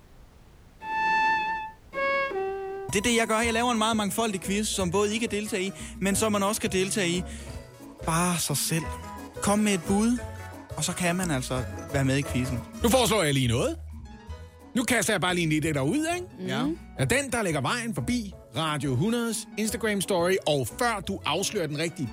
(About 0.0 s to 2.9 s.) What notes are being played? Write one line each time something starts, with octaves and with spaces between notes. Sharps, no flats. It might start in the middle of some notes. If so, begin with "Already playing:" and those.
A5
C#5
G4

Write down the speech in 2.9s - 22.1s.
Det er det, jeg gør. Jeg laver en meget mangfoldig quiz, som både I kan deltage i, men som man også kan deltage i bare sig selv. Kom med et bud, og så kan man altså være med i quizzen. Nu foreslår jeg lige noget. Nu kaster jeg bare lige en idé derud, ikke? Ja. Er den, der lægger vejen forbi Radio 100's Instagram-story, og før du afslører den rigtige